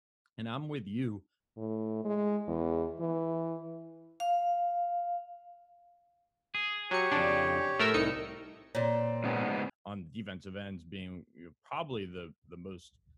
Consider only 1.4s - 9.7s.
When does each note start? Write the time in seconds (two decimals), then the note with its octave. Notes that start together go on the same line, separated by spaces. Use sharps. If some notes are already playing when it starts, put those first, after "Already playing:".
1.57 A2
2.05 G#3
2.48 E2
3.00 E3
4.20 F5
6.55 G#4
6.91 F#3 G4 C#5 C#7
7.11 F2 C#3 D4
7.80 A2 A3 A#4 E6
7.94 C2 D#4 C#7
8.75 A#2 C4 C#5 D5
9.24 G#2 C#3 B3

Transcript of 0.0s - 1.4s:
And I'm with you